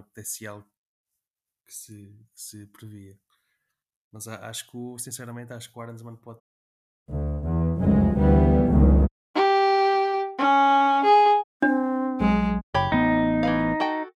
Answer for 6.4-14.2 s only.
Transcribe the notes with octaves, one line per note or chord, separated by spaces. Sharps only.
D2
E2
F1 C#2 F#2 G#3
D2 E3 G3 B3
G1 C#2 F#2 D#3
G4
C#4
G#4
C4 D4
A#1 F#3 G#3
F#1 G4 C#5 B5
A1 B3 D#4
E3 B4 F5
F#4 A4 G5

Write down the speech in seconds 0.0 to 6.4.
potencial que se, que se previa. Mas acho que, sinceramente, acho que o Arnsman pode